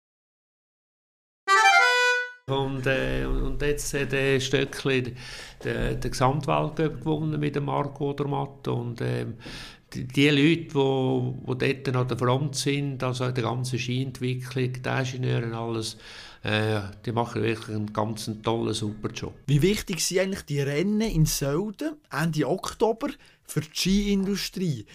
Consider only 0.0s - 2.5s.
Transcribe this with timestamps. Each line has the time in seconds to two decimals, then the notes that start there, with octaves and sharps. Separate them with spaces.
1.48 G4
1.56 A4
1.64 G5
1.72 F5
1.80 B4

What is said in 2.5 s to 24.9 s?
Und, äh, und jetzt hat äh, Stöckli den, den Gesamtweltcup gewonnen mit dem Marco Odermatt. Und, äh, die, Leute, die, die dort an der Front sind, also die ganze Skientwicklung, die Ingenieure und alles, äh, die machen wirklich einen ganz tollen, super Job. Wie wichtig sind eigentlich die Rennen in Sölden Ende Oktober für die Skiindustrie?